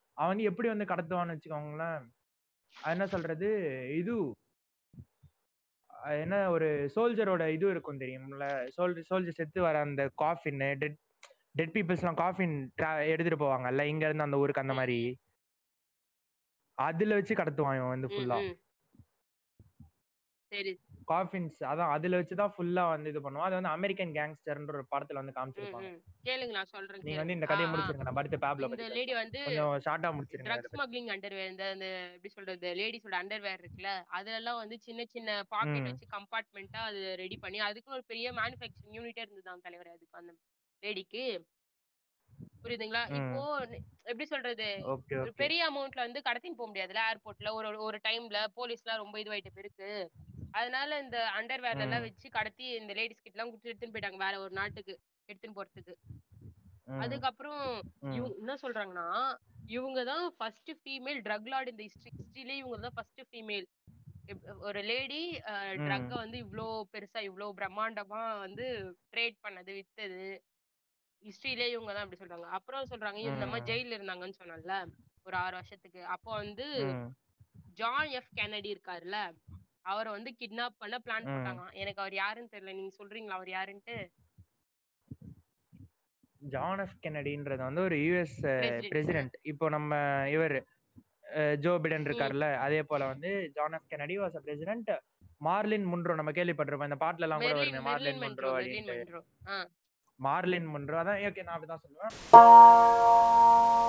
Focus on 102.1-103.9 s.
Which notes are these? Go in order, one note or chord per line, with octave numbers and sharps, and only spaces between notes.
A#3 C#5